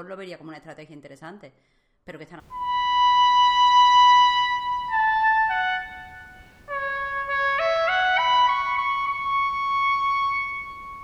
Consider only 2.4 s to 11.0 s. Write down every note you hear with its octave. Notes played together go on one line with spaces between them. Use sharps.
B5
A5
F#5
C#5
C#5
E5
F#5
B5
C#6
C#6
C#6